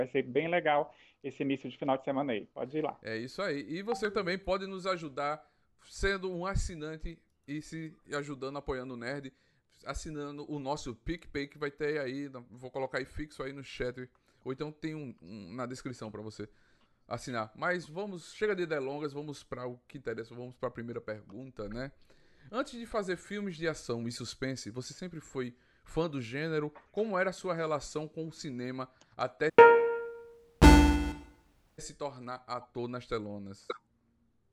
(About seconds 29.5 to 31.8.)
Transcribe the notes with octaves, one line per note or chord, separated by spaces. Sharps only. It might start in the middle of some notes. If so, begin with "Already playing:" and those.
A#4
G#1 C#2 D4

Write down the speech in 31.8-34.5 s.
se tornar ator nas telonas?